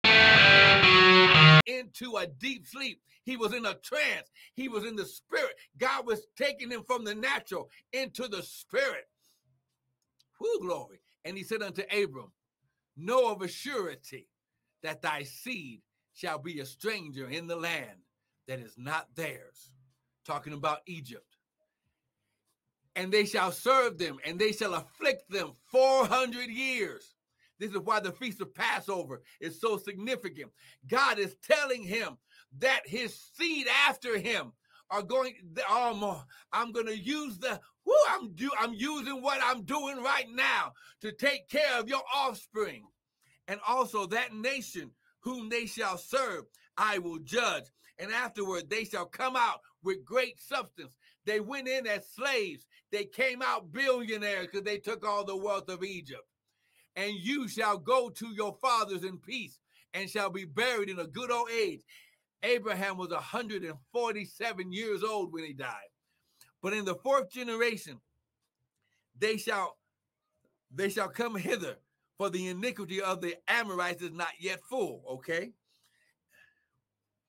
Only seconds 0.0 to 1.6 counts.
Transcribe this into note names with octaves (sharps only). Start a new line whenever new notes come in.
A3 B3
G3 B3
F#3
D#3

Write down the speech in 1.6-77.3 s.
into a deep sleep. He was in a trance. He was in the spirit. God was taking him from the natural into the spirit. Who glory. And he said unto Abram, Know of a surety that thy seed shall be a stranger in the land that is not theirs. Talking about Egypt. And they shall serve them, and they shall afflict them 400 years. This is why the Feast of Passover is so significant. God is telling him that his seed after him are going oh, I'm going to use the I'm do I'm using what I'm doing right now to take care of your offspring. And also that nation whom they shall serve, I will judge. And afterward, they shall come out with great substance. They went in as slaves. They came out billionaires because they took all the wealth of Egypt. And you shall go to your fathers in peace and shall be buried in a good old age. Abraham was 147 years old when he died. But in the fourth generation, they shall they shall come hither, for the iniquity of the Amorites is not yet full. Okay.